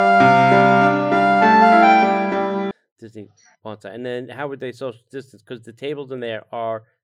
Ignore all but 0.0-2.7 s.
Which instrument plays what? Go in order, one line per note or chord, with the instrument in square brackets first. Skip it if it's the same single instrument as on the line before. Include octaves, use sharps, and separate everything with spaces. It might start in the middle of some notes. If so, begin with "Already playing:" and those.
Already playing: [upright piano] G3 [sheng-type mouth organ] F5
[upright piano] C3
G3
D4
[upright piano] G3 [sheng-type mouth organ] F5
[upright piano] A3 [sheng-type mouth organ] A5
[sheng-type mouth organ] F5
[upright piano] E4
[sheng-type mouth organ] G5
[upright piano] G3
G3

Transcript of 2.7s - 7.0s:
Disney wants that. And then how would they social distance? Because the tables in there are